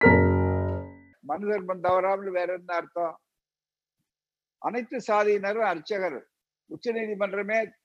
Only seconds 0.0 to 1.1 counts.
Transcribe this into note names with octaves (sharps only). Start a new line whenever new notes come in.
F#1 A#4 B6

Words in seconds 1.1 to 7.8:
மனு தர்மம் தவறாமல் வேற என்ன அர்த்தம்? அனைத்து சாதியினரும் அர்ச்சகர். உச்ச நீதிமன்றமே